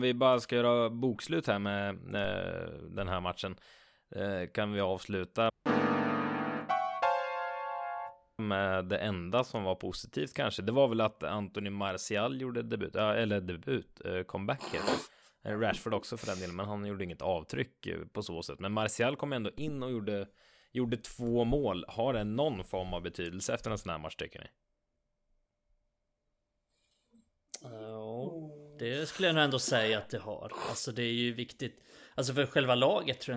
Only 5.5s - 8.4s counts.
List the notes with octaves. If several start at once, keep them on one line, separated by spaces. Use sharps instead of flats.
A2 D#3 G#3 A#3 B3 D4
E5 F#5 G5 C#6
C5 C#5 F5 G#5 A5 C6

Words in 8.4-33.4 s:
med det enda som var positivt kanske. Det var väl att Anthony Martial gjorde debut, eller debut, eh, comeback det. Rashford också för den delen, men han gjorde inget avtryck på så sätt. Men Martial kom ändå in och gjorde, gjorde två mål. Har det någon form av betydelse efter en sån här match tycker ni? Ja, det skulle jag nog ändå säga att det har. Alltså det är ju viktigt. Alltså för själva laget tror